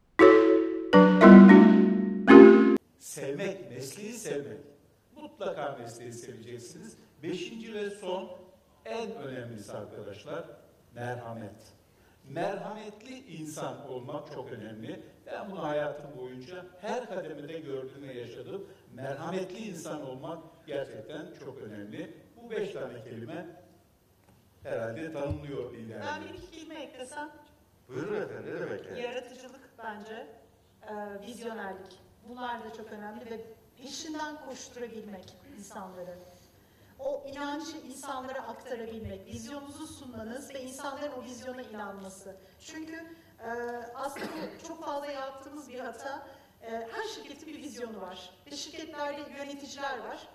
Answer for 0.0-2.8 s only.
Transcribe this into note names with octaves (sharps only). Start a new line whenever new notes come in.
E4 F#4 A4 C#5
F#3 D4 B4
G3 B3 E4 F4 A#4 E5
A3 D4 F#4
A3 C4 C#4 F4 G4 A#4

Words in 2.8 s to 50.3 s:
sevmek, mesleği sevmek. Mutlaka mesleği seveceksiniz. Beşinci ve son en önemlisi arkadaşlar merhamet. Merhametli insan olmak çok önemli. Ben bunu hayatım boyunca her kademede gördüm ve yaşadım. Merhametli insan olmak gerçekten çok önemli. Bu beş tane kelime herhalde tanımlıyor Ben liderliği. bir iki kelime eklesem, Buyurun efendim, ne demek yani? yaratıcılık bence, e, vizyonerlik. Bunlar da çok önemli ve peşinden koşturabilmek insanları. O inancı insanlara aktarabilmek, vizyonunuzu sunmanız ve insanların o vizyona inanması. Çünkü e, aslında çok fazla yaptığımız bir hata. E, her şirketin bir vizyonu var. Ve şirketlerde yöneticiler var.